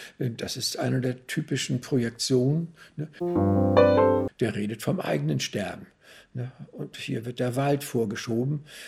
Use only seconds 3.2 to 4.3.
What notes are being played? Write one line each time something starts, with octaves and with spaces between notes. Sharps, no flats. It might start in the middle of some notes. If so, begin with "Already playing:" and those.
Already playing: F3
G2
C4
C4 B4 D5
G4 A4 C5